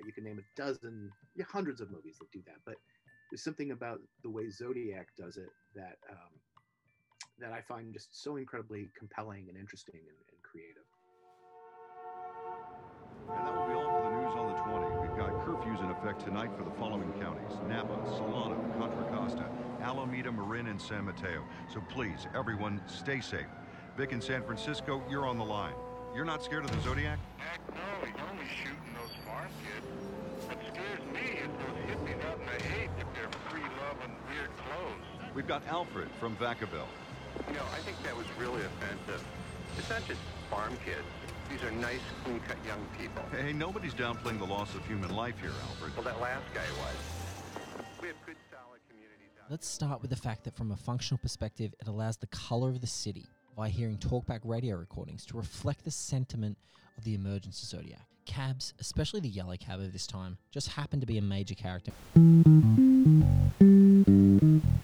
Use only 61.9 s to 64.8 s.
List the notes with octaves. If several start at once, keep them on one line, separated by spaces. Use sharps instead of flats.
E3
D#3
A2
C4
D#3
F#1
G3
G2
D#3
E1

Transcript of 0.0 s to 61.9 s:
You can name a dozen yeah, hundreds of movies that do that. But there's something about the way zodiac does it that um, that i find just so incredibly compelling and interesting and, and creative And that will be all for the news on the 20. We've got curfews in effect tonight for the following counties Napa, Solano, Contra Costa, Alameda, Marin, and San Mateo. So please, everyone, stay safe. Vic in San Francisco, you're on the line. You're not scared of the Zodiac? Heck no, he's only shooting those farm kids. What scares me is those hippies out in the hay with their free-loving weird clothes. We've got Alfred from Vacaville. You know, I think that was really offensive. It's not just farm kids. These are nice, clean-cut young people. Hey, nobody's downplaying the loss of human life here, Albert. Well, that last guy was. We have good, solid communities out Let's start with the fact that from a functional perspective, it allows the color of the city via hearing talkback radio recordings to reflect the sentiment of the emergence of Zodiac. Cabs, especially the yellow cab of this time, just happened to be a major character